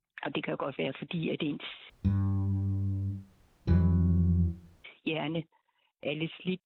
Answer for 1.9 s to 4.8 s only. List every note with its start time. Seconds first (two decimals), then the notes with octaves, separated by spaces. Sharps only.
2.05 G2
3.67 F2 E3 F#3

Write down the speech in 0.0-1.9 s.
Og det kan jo godt være, fordi at ens